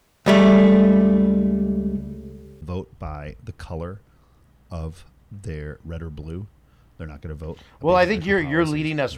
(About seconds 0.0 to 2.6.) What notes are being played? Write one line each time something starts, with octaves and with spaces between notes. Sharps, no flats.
C#2 G3 A3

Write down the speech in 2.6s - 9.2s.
vote by the color of their red or blue they're not going to vote Well, I think you're you're leading us